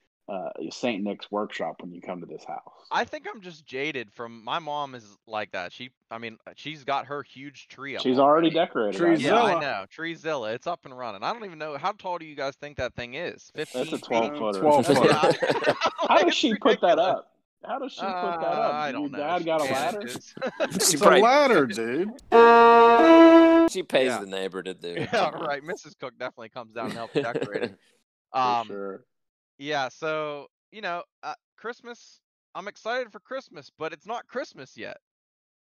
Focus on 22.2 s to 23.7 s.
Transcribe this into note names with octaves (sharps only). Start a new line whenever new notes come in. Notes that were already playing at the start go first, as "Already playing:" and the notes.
A#3
E4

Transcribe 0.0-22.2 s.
uh, Saint Nick's workshop when you come to this house. I think I'm just jaded from my mom is like that. She, I mean, she's got her huge tree up. She's already already. decorated. Treezilla. I Yeah, know. I know. Treezilla. It's up and running. I don't even know how tall do you guys think that thing is? Fifteen. That's a 12 feet? footer. 12 footer. yeah. How Like, does it's she put that up? How does she put that up? Uh, I Your don't know. dad She got a ladder? manages. It's She a probably- ladder, dude.